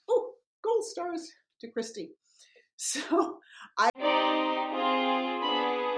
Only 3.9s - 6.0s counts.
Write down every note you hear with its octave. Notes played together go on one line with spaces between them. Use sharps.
C4 D#4 G4 D5
C4 F4 G#4
B3 D4 G#4 B5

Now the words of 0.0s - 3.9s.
Oh, gold stars to Christy. So I